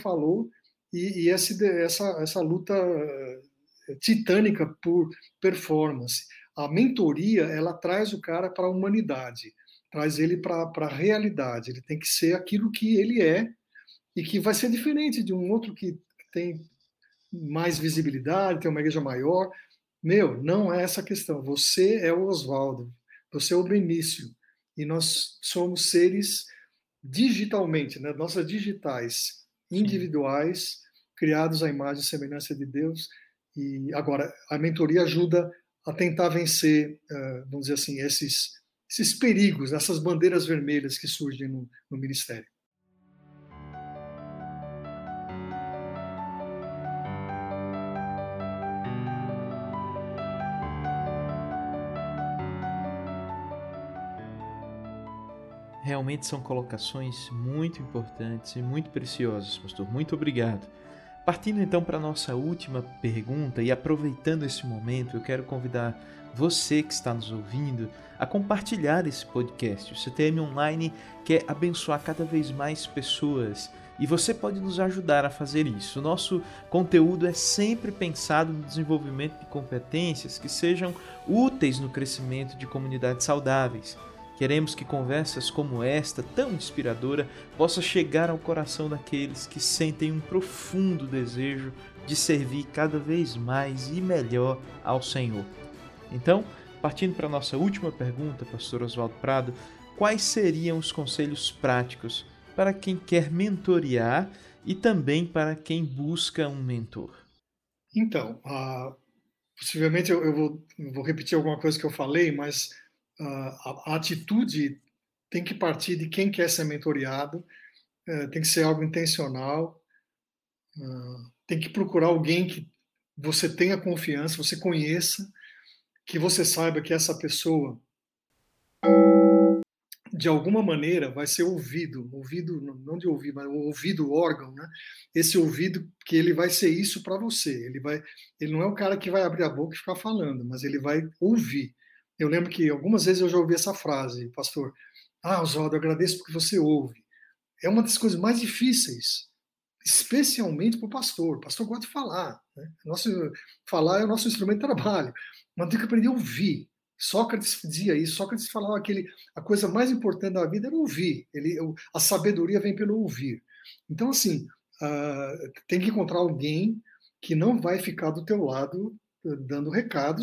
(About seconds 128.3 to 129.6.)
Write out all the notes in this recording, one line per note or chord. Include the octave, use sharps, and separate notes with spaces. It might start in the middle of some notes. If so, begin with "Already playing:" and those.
G3 G#3 E4 B4 C#5